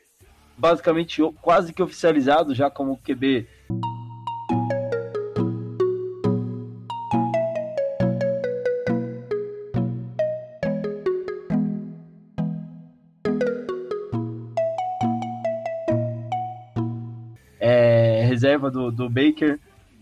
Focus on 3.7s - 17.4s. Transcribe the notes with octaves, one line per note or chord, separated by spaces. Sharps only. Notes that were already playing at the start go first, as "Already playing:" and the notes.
Already playing: A#2 F#3 B3 E4
A#5
A#5
A#2 F#3 B3 E4 G#5
C#5
A#4
G#4
A#2 F#3 B3 E4 G#4
F#4
A#2 F#3 B3 E4 G#4
A#5
B2 F#3 A#3 E4 G#5
E5
D#5
C#5
B2 F#3 A#3 E4 C#5
C#5
B4
B4
B2 F#3 A#3 E4 B4
G#4
B2 F#3 A#3 E4
D#5
E3 G#3 B3 C#5
G#4
F#4
G#4
E3 G#3 B3
E3 G#3 B3
E3 G#3 B3 G#4
B4
A#4
F#4
G#4
A#2 A#3 E4
E5
F#5
A#2 A#3 E4 F#5
F#5
E5
E5
A#2 A#3 E4 D#5
F#5
A#2 A#3 E4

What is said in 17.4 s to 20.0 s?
é, reserva do, do Baker.